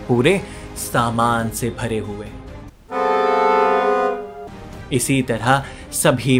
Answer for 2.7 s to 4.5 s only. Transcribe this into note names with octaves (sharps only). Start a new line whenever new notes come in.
G3 B3 C4 G#4 A4 B4 F5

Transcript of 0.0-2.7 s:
पूरे सामान से भरे हुए।